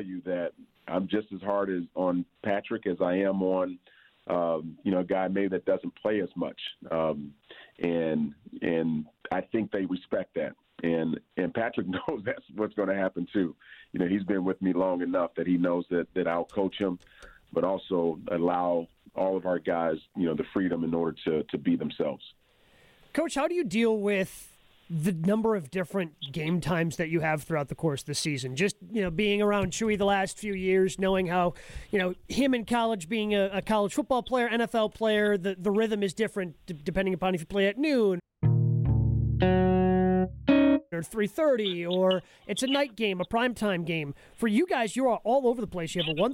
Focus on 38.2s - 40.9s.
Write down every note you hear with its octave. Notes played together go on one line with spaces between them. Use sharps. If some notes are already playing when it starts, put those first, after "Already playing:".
A#2 D#3
C#2 A2
F#3
C#4 D#4